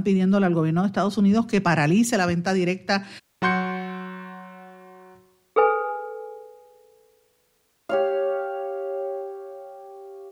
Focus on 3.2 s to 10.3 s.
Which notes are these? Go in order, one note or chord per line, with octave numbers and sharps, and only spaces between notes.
F#3 F#4 C6 G6 C#7
G#4 A4 B4 G#5
G4 C#5 F5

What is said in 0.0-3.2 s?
pidiéndole al gobierno de Estados Unidos que paralice la venta directa